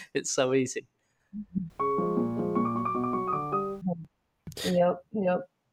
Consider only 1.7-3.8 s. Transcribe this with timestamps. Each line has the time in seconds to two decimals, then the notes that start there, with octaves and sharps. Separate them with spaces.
1.79 C#3 C#6
1.98 F3 G#3
2.17 A#2
2.36 F3 G#3
2.55 A#2 C#6
2.65 D6
2.75 F#3 C#6
2.85 D6
2.95 B2 C#6
3.04 D6
3.13 F#3 C#6
3.27 D#6
3.33 D3 D6
3.52 G3 D#6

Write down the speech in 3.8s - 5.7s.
Yep, yep.